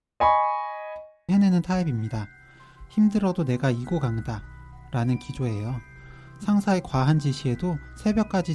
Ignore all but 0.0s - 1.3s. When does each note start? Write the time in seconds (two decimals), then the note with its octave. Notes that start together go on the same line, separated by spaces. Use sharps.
0.20 D#5 G#5 B5 C#6